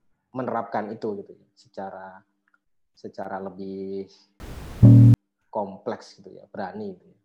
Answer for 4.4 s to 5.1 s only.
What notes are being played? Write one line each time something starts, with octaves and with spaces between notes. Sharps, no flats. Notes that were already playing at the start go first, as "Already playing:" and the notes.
A#2 G3 A#3 C#4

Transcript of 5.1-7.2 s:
kompleks gitu ya, berani gitu ya.